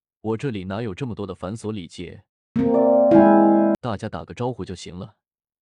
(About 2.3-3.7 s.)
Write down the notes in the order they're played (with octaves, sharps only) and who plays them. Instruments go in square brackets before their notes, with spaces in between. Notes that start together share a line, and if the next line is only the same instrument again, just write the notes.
[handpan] A#3 C4
[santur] D5 E5
[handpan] G#3 E4 [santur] F5 G5 G#5